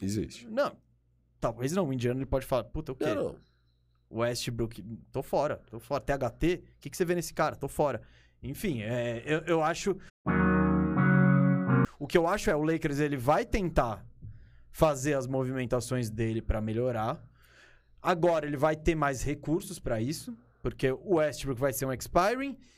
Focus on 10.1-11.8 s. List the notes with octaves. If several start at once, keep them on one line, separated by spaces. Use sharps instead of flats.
D#2 D#3 F#3 A#3 C#4
C#3 F#3 C#4
C3 F#3 A#3 C#4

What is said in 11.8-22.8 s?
O que eu acho é o Lakers ele vai tentar fazer as movimentações dele pra melhorar. Agora ele vai ter mais recursos pra isso, porque o Westbrook vai ser um expiring